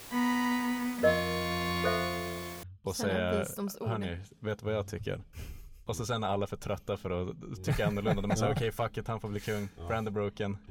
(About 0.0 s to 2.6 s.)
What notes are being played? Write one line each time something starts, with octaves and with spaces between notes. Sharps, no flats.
B3 A#5 B5
F2 F4 A#4 D#5 C#6
A4 C5 E5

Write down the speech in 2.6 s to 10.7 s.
och säga, hörni, vet du vad jag tycker? Och så sen är alla för trötta för att tycka annorlunda. De säger okej fuck it, han får bli kung, Brand är broken.